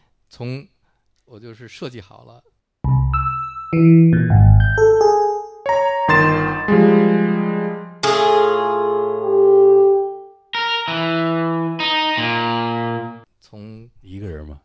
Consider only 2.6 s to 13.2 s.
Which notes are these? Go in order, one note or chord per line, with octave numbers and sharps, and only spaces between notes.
C2
E6
E3
A#2
G#1
G6
A4
G#4
C#5 A#5
G1 D#3 C6 A6 E7
F3 G3 G#3
A2 F4 G#4
G4
A#4
E3
D#4
A#2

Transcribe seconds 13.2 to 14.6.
从一个人吗？